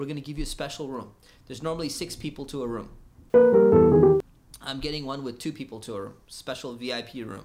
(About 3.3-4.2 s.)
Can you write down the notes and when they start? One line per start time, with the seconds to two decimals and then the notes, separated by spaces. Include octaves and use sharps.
3.34 A#3 B4
3.52 G3 A#4
3.72 E2 A4
3.92 D#3 G#4
4.03 G4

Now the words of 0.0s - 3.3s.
We're gonna give you a special room. There's normally six people to a room.